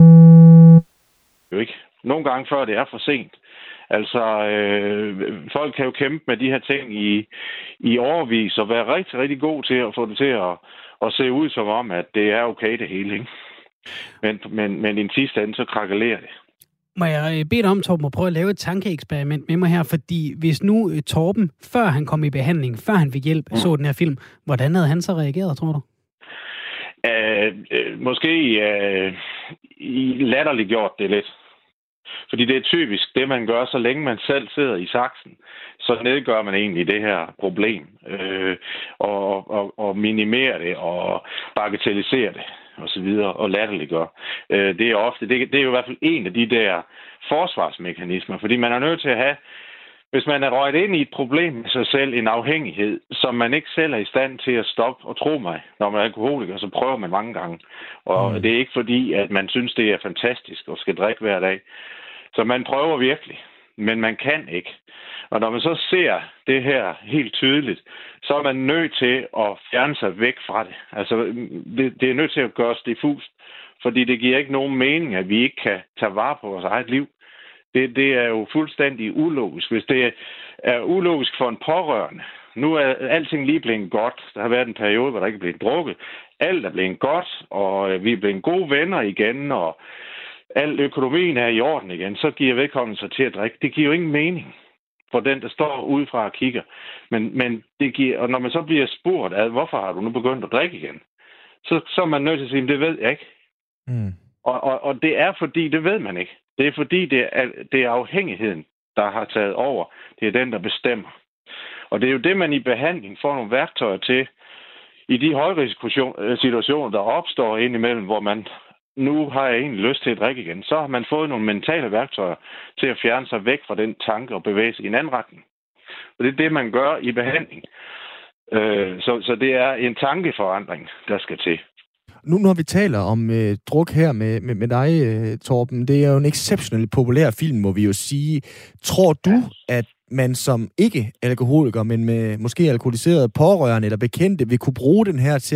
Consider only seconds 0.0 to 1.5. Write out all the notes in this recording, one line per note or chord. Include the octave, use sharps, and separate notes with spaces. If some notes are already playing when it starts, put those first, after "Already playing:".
Already playing: E3